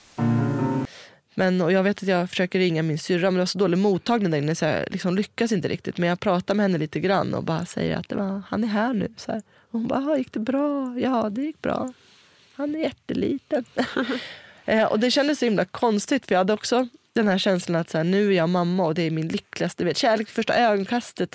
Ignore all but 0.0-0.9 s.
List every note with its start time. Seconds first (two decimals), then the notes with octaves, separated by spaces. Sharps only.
0.18 A#2 D3
0.39 C#3
0.59 C3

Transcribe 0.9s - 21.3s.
Men, och jag vet att jag försöker ringa min syrra men det var så dålig mottagning där inne så jag liksom lyckas inte riktigt. Men jag pratar med henne lite grann och bara säger att var, han är här nu. Så här. Och hon bara, "Ja, gick det bra? Ja, det gick bra. Han är jätteliten. eh, och det kändes så himla konstigt för jag hade också den här känslan att så här, nu är jag mamma och det är min lyckligaste, vet, kärlek första ögonkastet